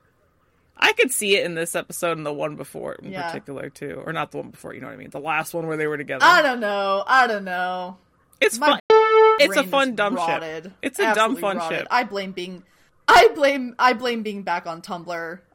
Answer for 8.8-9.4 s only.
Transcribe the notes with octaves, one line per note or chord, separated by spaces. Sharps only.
A4